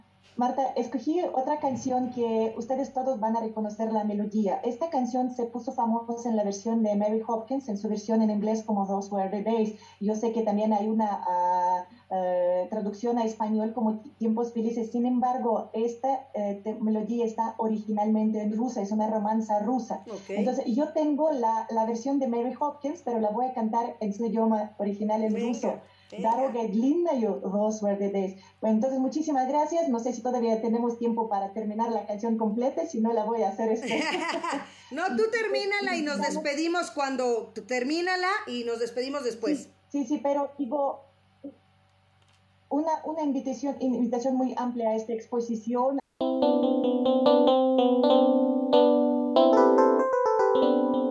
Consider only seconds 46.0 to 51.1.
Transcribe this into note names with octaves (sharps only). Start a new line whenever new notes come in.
C4 E4
B3 D4
C4
B3
C4
B3 D4
C4
B3
D4
C4
B3 D4
C4 E4
A4
G4 B4
A4 C5
C5
B4
A4
G4 B4
C4
B3 D4
C4